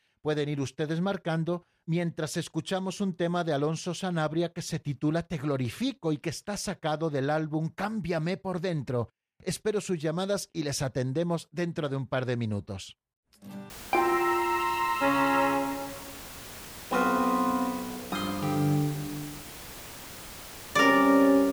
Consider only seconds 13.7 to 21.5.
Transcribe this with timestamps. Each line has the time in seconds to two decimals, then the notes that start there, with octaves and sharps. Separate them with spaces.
13.93 F4 G5 A#5 C6 E6
15.01 C#3 C#4
16.91 B1 B3 C4 F4 F#4 B4
18.12 G2 F3 C6 D#6
18.43 D3 G4
20.75 C3 G3 C#4 A#4 D5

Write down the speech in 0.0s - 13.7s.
Pueden ir ustedes marcando mientras escuchamos un tema de Alonso Sanabria que se titula Te glorifico y que está sacado del álbum Cámbiame por dentro. Espero sus llamadas y les atendemos dentro de un par de minutos.